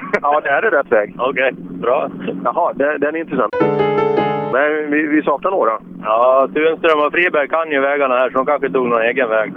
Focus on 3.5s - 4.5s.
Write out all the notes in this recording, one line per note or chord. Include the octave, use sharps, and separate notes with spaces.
B4
D3 G#3 D4 A4
G#4
A4
D3 G#3 D4 G#4